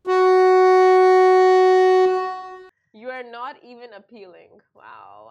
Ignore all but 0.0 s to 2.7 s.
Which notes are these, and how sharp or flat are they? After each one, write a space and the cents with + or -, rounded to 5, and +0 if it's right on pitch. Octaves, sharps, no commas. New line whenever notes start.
F#4 +5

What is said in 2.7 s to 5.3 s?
You are not even appealing. Wow.